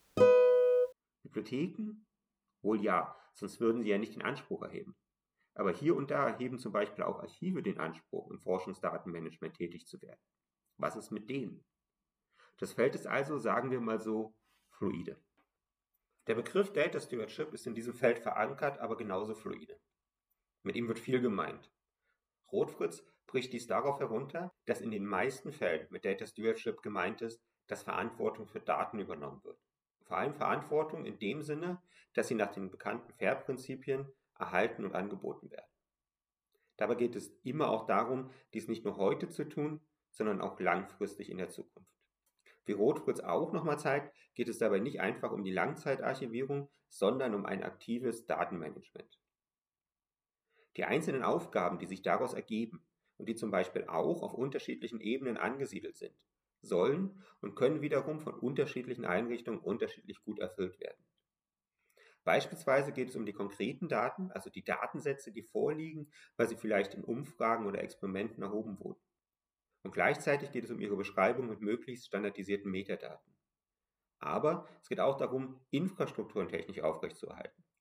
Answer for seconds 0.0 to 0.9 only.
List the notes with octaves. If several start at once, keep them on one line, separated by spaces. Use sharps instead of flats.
B4 D#5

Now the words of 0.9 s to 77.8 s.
Bibliotheken? Wohl ja, sonst würden sie ja nicht den Anspruch erheben. Aber hier und da erheben zum Beispiel auch Archive den Anspruch, im Forschungsdatenmanagement tätig zu werden. Was ist mit denen? Das Feld ist also, sagen wir mal so, fluide. Der Begriff Data Stewardship ist in diesem Feld verankert, aber genauso fluide. Mit ihm wird viel gemeint. Rotfritz bricht dies darauf herunter, dass in den meisten Fällen mit Data Stewardship gemeint ist, dass Verantwortung für Daten übernommen wird. Vor allem Verantwortung in dem Sinne, dass sie nach den bekannten FAIR-Prinzipien erhalten und angeboten werden. Dabei geht es immer auch darum, dies nicht nur heute zu tun, sondern auch langfristig in der Zukunft. Wie Rotfritz auch nochmal zeigt, geht es dabei nicht einfach um die Langzeitarchivierung, sondern um ein aktives Datenmanagement. Die einzelnen Aufgaben, die sich daraus ergeben und die zum Beispiel auch auf unterschiedlichen Ebenen angesiedelt sind, sollen und können wiederum von unterschiedlichen Einrichtungen unterschiedlich gut erfüllt werden. Beispielsweise geht es um die konkreten Daten, also die Datensätze, die vorliegen, weil sie vielleicht in Umfragen oder Experimenten erhoben wurden. Und gleichzeitig geht es um ihre Beschreibung mit möglichst standardisierten Metadaten. Aber es geht auch darum, Infrastrukturen technisch aufrechtzuerhalten.